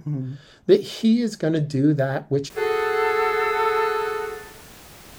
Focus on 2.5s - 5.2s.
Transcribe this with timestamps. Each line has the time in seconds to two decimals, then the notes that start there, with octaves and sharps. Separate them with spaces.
2.56 F#4 G#4 A4